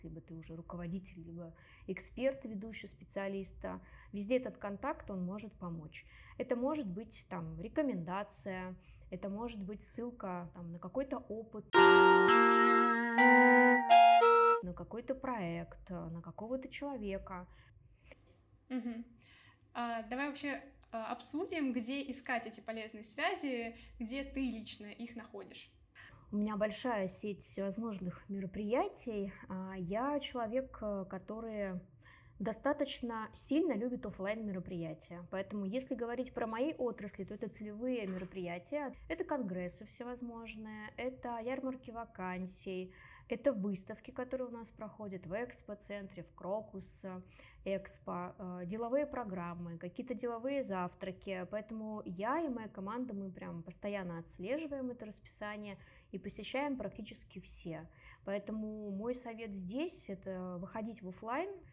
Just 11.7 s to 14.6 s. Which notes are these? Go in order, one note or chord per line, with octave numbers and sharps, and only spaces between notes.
F#3 F4 G4 A#4 A5 A#5
A#3 E6
B3 G5 A#5 B6
F5 G#5
A#4 E6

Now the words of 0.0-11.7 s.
либо ты уже руководитель, либо эксперт, ведущий специалиста. Везде этот контакт, он может помочь. Это может быть там рекомендация, это может быть ссылка там, на какой-то опыт,